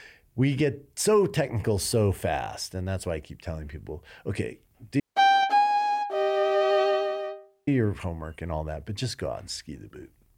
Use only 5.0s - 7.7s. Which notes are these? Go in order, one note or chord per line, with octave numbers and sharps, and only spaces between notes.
G5
G#5
G4 D#5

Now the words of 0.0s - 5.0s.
We get so technical so fast, and that's why I keep telling people, okay, do